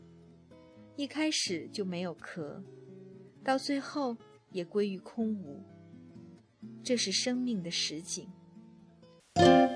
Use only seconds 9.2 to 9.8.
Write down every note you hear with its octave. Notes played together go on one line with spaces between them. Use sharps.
C4 F4 D5 F5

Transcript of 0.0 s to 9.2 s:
一开始就没有壳，到最后也归于空无。这是生命的实景。